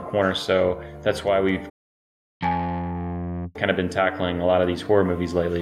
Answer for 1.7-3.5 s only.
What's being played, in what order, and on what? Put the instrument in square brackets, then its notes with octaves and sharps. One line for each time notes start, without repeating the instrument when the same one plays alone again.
[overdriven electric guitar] F2 [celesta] G#5 A5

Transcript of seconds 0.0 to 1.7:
corner, so that's why we've